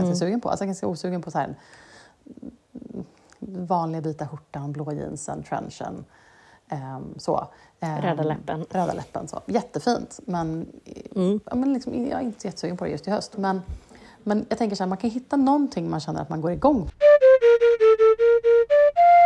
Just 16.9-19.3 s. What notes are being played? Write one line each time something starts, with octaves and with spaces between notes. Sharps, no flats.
D5
C5
A#4
A#4
A4
A4
A#4
A#4
D5
F5